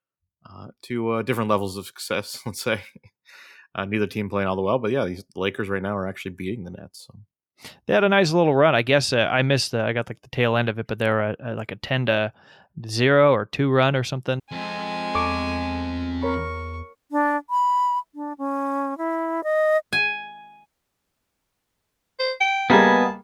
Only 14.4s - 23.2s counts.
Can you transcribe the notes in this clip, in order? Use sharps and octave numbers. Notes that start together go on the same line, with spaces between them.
F2 G#3 C4 G#5
E2 A4 C#6 D6
A#4 C#5 B5 C#6
D4
B5
D4
C#4
E4
D#5
G#5
C5
G5
G3 A#3 B3 G#4 D#5 G#5 A5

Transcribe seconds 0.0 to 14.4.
uh, to uh, different levels of success. Let's say uh, neither team playing all the well, but yeah, these the Lakers right now are actually beating the Nets. So. They had a nice little run. I guess uh, I missed. I got like the tail end of it, but they were at, at like a 10 to zero or two run or something.